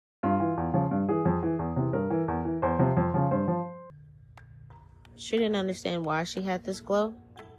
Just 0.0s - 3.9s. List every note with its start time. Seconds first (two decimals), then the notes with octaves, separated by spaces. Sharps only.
0.23 G2 F4
0.40 E3
0.57 E2
0.74 C#3 F3
0.91 G2
1.09 E3 G#4
1.25 F2
1.43 E3
1.59 E2
1.76 C3 E3
1.93 G2 A#4
2.10 E3
2.28 E2
2.45 E3
2.62 E2 C5
2.79 C3 F3
2.97 F2
3.14 C#3 F3
3.31 G2 C5
3.48 F3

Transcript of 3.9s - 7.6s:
She didn't understand why she had this glow,